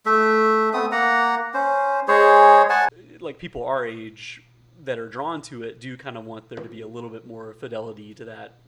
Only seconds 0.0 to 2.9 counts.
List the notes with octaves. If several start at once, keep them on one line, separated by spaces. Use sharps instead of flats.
A3 E5
A3 B3 C4 D#6
A#3 F#5 A#5
C#4 C5
G#3 G#4 C5 C#5
F#5 G#5 A5